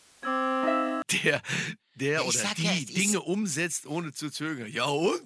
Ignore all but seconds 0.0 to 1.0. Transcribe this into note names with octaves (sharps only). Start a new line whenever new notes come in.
C4 D6 E6 G#6
D#4 E5